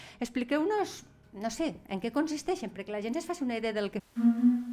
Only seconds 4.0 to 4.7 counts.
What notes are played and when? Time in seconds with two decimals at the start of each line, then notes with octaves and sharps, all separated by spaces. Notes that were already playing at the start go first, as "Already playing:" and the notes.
4.16 A#3
4.38 B3